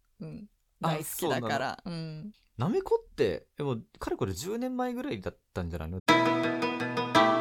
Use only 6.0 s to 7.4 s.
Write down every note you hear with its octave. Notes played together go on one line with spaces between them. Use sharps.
B2 E4
B3
B2
B3
B2
B3
A3 E4 G4